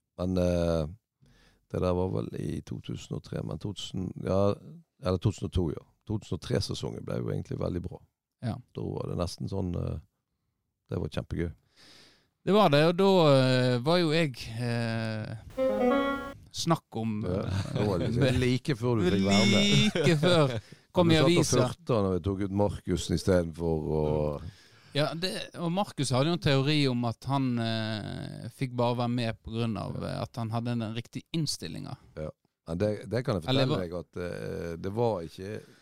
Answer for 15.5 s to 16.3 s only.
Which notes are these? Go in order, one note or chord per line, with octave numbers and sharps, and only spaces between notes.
C4
G#3
B3
C#4